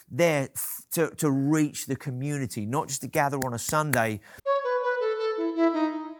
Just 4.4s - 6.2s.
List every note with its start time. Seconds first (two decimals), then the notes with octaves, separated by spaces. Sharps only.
4.46 C#5
4.64 B4
4.82 B4
5.00 A4
5.18 A4
5.37 E4
5.55 E4
5.73 D#4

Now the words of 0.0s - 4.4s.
there f- to, to reach the community, not just to gather on a Sunday,